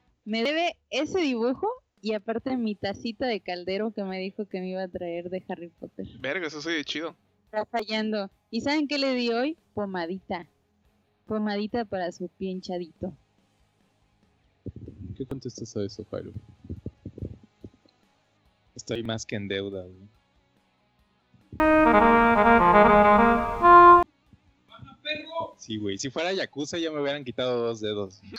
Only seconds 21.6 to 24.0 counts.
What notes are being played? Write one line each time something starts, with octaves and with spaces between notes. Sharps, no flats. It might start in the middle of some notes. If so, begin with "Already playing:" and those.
Already playing: D#4
A#3
G#3
A#3
G#3
A#3
F3
G#3
A#3
G#3
G#3
A#3
F4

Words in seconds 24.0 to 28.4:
Sí, güey. Si fuera Yakuza ya me hubieran quitado dos dedos.